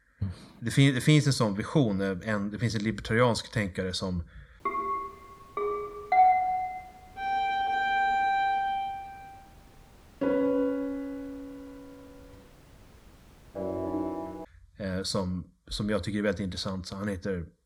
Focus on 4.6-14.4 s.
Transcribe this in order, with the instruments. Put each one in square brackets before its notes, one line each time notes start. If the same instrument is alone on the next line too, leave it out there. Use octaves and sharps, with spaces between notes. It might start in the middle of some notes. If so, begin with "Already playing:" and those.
[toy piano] G4
G#4
F#5
[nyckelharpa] G5
G5
[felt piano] C#4 B4
[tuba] F#2 [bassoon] E3 [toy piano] D5
[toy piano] D#4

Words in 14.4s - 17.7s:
eh, som, som jag tycker är väldigt intressant. Så han heter